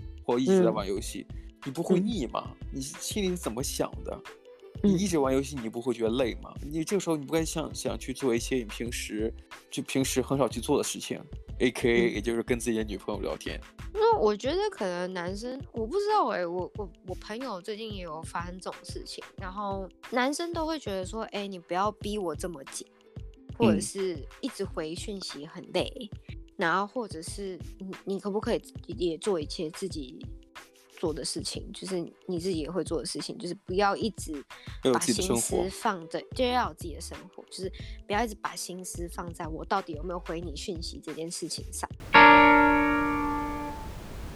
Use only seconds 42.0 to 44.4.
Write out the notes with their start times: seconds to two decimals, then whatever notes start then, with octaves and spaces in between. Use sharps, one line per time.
42.14 D4 A#4 C#5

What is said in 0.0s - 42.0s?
或一直在玩游戏，嗯、你不会腻吗？嗯、你心里是怎么想的？你一直玩游戏，你不会觉得累吗？你这个时候，你不该想想去做一些你平时就平时很少去做的事情，AKA 也就是跟自己的女朋友聊天。那我觉得可能男生，我不知道哎、欸，我我我朋友最近也有发生这种事情，然后男生都会觉得说，哎、欸，你不要逼我这么紧，或者是一直回讯息很累，嗯、然后或者是你你可不可以也做一切自己。做的事情就是你自己也会做的事情，就是不要一直把心思放在，就要有自己的生活，就是不要一直把心思放在我到底有没有回你讯息这件事情上。